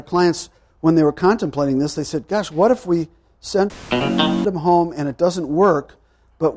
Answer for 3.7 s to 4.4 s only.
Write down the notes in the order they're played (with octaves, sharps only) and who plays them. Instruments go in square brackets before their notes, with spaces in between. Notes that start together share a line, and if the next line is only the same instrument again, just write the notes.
[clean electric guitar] B2
[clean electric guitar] C#3 [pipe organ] F#3 A#3 C#4 E4
[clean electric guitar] D#3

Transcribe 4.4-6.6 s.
them home and it doesn't work, but